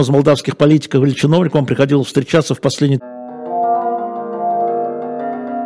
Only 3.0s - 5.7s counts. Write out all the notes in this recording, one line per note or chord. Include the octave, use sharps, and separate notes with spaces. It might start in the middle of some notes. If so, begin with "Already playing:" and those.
Already playing: B2
D#3
F3
A#3
B3
A#3
G#3
D#3
F3
D#3
A#2
B2
A#2
B2
C#3
B2
C#3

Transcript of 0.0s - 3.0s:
из молдавских политиков или чиновников вам приходилось встречаться в последние